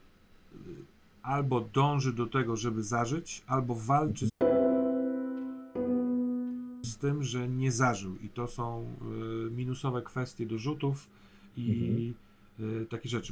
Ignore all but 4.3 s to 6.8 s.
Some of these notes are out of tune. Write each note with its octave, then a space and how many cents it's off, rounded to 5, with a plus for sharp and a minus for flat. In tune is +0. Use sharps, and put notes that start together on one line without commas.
C4 +0 E4 +0 B4 +0
B3 +0 B4 +0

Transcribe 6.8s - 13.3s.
z tym, że nie zażył. I to są minusowe kwestie do rzutów i mhm takie rzeczy.